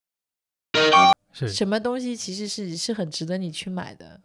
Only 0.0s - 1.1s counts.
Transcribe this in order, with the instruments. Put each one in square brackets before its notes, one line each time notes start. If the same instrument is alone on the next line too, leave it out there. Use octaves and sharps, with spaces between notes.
[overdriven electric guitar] A#4 D#5
[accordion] F#2 C#6 D6 [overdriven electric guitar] G5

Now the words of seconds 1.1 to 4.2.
是。什么东西其实是是很值得你去买的。